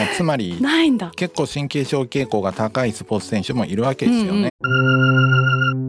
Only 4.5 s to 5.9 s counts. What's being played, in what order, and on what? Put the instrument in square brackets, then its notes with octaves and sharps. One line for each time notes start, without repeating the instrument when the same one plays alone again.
[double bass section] C3 [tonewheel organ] F6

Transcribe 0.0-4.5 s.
つまりないんだ。結構神経症傾向が高いスポーツ選手もいるわけですよね。